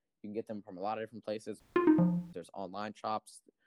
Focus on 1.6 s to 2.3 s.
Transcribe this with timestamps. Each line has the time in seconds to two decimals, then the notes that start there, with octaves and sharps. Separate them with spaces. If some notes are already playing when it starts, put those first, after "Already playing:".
1.76 F4
1.87 D#4
1.98 F3